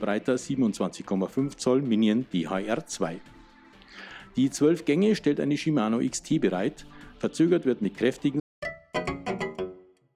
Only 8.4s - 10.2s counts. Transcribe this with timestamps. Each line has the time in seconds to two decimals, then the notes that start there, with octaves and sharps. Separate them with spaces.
8.63 D5 E5
8.95 F2 B3 D#4 B4 G5
9.08 F3 C#4 G#4 C#5
9.27 F3 G3 A#3 B3
9.41 D#2 G#4 B5
9.59 F#2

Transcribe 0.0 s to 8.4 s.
breiter 27,5 Zoll Minion DHR2. Die 12 Gänge stellt eine Shimano XT bereit, verzögert wird mit kräftigen